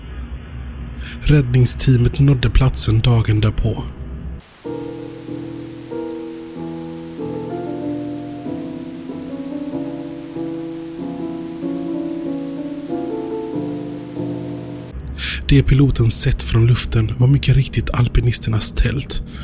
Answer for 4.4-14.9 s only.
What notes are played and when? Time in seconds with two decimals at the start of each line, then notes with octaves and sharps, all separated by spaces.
4.64 E1 E2 D3 A#4
5.28 E1 E2 D3
5.91 E2 E3 A#4
6.55 E2 E3
7.18 E1 E2 D3 A4
7.34 A4
7.50 F4
7.66 D4
7.81 E1 E2 D3 D4
8.45 G1 F2 E3
9.08 G1 F2 E3 E4
9.30 C#4
9.51 D4
9.71 C#2 C#3 E3 D4
10.36 C#2 C#3 E3
10.98 E2 C#3 F3 E4
11.19 E4
11.62 E2 C#3 F3 C#4
11.86 E4
11.94 D4
12.25 E2 C#3 E3 C#4
12.57 D4
12.89 E2 C#3 E3 F4
13.10 A4
13.31 A4
13.52 E1 D2 D3 F3
14.16 E1 D2 D3 F3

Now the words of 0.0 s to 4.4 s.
Räddningsteamet nådde platsen dagen därpå.